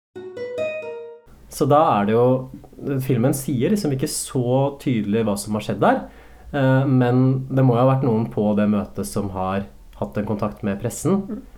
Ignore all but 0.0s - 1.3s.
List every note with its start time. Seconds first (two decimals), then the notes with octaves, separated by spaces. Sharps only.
0.16 F#4
0.37 B4
0.58 D#5
0.82 A#4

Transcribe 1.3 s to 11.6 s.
Så da er det jo Filmen sier liksom ikke så tydelig hva som har skjedd der. eh, Men det må jo ha vært noen på det møtet som har hatt en kontakt med pressen.